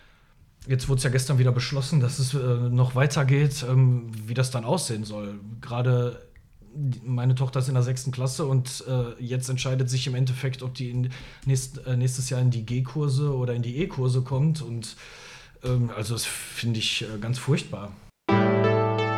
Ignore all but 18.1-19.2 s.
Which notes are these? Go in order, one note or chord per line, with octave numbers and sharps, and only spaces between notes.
A2 G3 E4 G4
A4
A4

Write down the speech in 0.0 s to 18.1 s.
jetzt wurde es ja gestern wieder beschlossen, dass es äh, noch weitergeht, ähm, wie das dann aussehen soll. Gerade meine Tochter ist in der sechsten Klasse und äh, jetzt entscheidet sich im Endeffekt, ob die in nächst, äh, nächstes Jahr in die G-Kurse oder in die E-Kurse kommt. Und ähm, also das finde ich äh, ganz furchtbar.